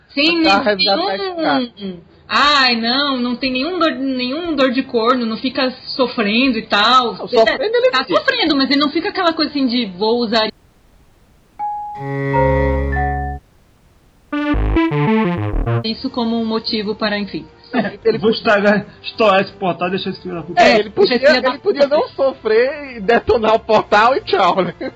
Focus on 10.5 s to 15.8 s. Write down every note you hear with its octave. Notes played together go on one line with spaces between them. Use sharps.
G#5
C#3
C#2 C5 A#5
F#5 A6
D4
G#1
E4
D3
A3
F3
G#2
D#1
A#2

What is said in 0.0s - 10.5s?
Sem nenhum... Ai, não, não tem nenhum dor, nenhum dor de corno, não fica sofrendo e tal. Não, sofrendo ele tá sofrendo, mas ele não fica aquela coisa assim de vou usar